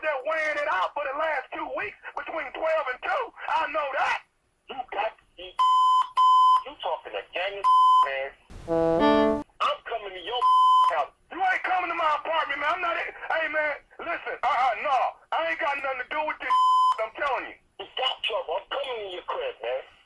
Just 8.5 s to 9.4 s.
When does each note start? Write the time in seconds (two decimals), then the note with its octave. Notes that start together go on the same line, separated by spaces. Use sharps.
8.69 E3
9.00 A3 D4